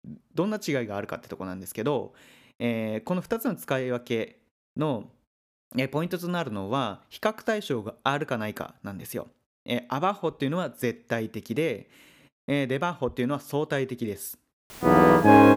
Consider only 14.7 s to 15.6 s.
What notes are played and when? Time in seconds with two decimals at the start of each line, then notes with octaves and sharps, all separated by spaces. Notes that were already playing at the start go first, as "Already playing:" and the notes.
14.82 B1 E2 G2 A#3 B3
15.24 G#2 C#4 A#4 C5 G#5